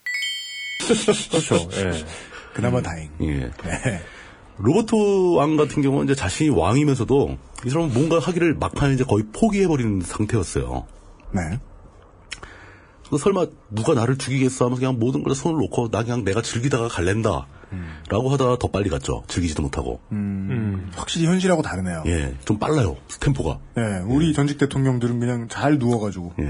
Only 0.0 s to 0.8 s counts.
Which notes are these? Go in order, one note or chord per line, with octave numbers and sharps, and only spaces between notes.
B6
C#7
G7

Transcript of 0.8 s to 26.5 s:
그렇죠. 예. 그나마 다행. 예. 네. 로버트 왕 같은 경우는 이제 자신이 왕이면서도 이 사람은 뭔가 하기를 막판에 이제 거의 포기해버리는 상태였어요. 네. 그 설마 누가 나를 죽이겠어 하면서 그냥 모든 걸 손을 놓고 나 그냥 내가 즐기다가 갈랜다. 라고 하다가 더 빨리 갔죠. 즐기지도 못하고. 음, 확실히 현실하고 다르네요. 예, 좀 빨라요. 템포가. 네, 우리 전직 대통령들은 그냥 잘 누워가지고